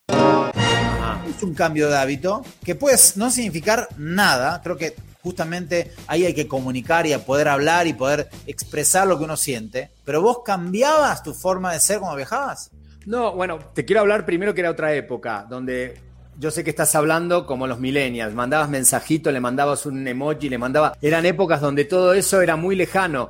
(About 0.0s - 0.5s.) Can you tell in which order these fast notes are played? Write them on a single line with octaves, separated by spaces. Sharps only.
G3 C#3 D#4 C#4